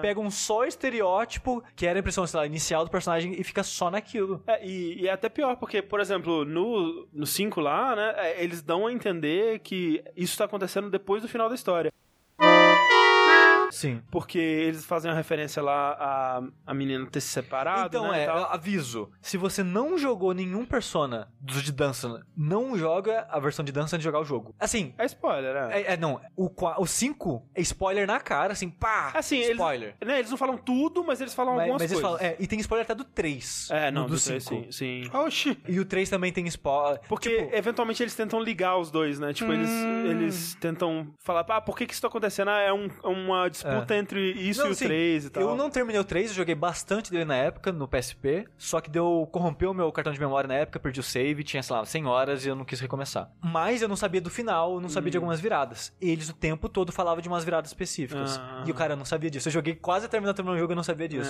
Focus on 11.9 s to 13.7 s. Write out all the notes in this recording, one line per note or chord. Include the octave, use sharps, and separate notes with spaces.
F3 D#4 D5 B5
F#4 G#4 A#4
E4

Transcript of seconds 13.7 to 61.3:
Sim. Porque eles fazem uma referência lá a, a menina ter se separado, Então né, é, aviso. Se você não jogou nenhum Persona dos de dança, não joga a versão de dança antes de jogar o jogo. Assim, É spoiler, né? é, é, não, o 5 é spoiler na cara, assim, pá! Assim, spoiler. Eles, né, eles não falam tudo, mas eles falam Mas, algumas mas eles coisas. falam, é, e tem spoiler até do 3. É, não, do do três, 5. sim, sim. Oxi. E o 3 também tem spoiler. Porque tipo, eventualmente eles tentam ligar os dois, né? Tipo, eles, Hum. eles tentam falar, ah, por que, que isso tá acontecendo? Ah, é um- uma disputa entre isso Não, e o assim, 3 e tal. Eu não terminei o 3, eu joguei bastante dele na época, no PSP, só que deu, corrompeu o meu cartão de memória na época, perdi o save, tinha, sei lá, 100 horas e eu não quis recomeçar. Mas eu não sabia do final, eu não sabia de Hum. algumas viradas. Eles o tempo todo falavam de umas viradas específicas. Ah. E o cara não sabia disso. Eu joguei quase terminando terminando o jogo e não sabia disso.